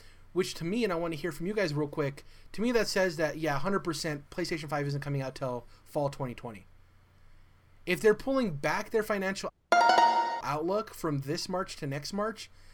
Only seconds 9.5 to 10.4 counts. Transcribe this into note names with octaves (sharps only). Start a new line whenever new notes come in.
F5
A#5
F#5
A#5